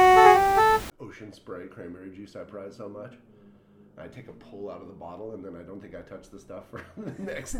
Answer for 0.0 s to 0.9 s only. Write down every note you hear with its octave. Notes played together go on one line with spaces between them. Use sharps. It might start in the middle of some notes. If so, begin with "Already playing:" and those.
Already playing: F#4
A4
G#4
G4
A4